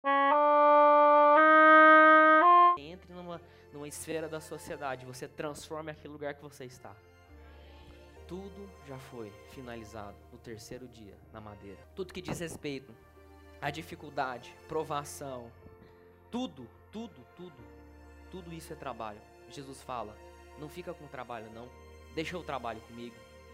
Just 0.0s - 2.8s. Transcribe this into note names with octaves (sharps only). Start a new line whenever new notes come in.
C#4
D4
D#4
F4